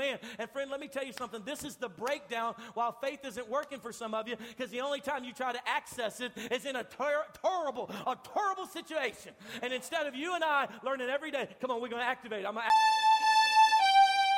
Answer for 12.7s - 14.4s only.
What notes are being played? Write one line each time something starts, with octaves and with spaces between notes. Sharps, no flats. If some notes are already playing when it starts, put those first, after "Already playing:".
Already playing: A5
A5
G5